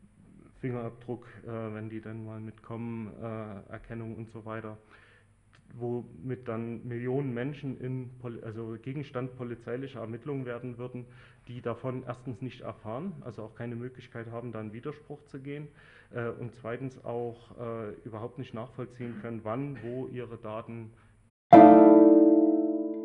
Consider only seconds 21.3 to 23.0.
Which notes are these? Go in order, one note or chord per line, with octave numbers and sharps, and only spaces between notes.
A3 D#4 E4 D5 F5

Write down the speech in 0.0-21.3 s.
Fingerabdruck, wenn die dann mal mitkommen, äh, Erkennung und so weiter womit dann Millionen Menschen in, also Gegenstand polizeilicher Ermittlungen werden würden, die davon erstens nicht erfahren, also auch keine Möglichkeit haben, da einen Widerspruch zu gehen äh, und zweitens auch äh, überhaupt nicht nachvollziehen können, wann, wo ihre Daten